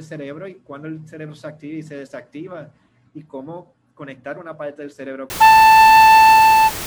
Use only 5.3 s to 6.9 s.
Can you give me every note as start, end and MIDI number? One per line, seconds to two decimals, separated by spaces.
5.40 6.67 81